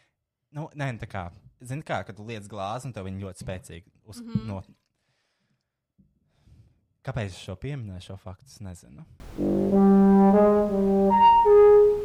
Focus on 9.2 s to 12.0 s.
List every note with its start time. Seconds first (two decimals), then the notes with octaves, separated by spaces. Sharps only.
9.38 G1
9.72 G3
10.33 G#3
10.70 G3
11.10 A#5
11.46 G#4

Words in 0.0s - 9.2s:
Nu, nē, tā kā, zini, kā, kad tu liec glāzi, un tev viņa ļoti spēcīgi uz, mm -hmm. no. Kāpēc es šo pieminēju, šo faktu, es nezinu.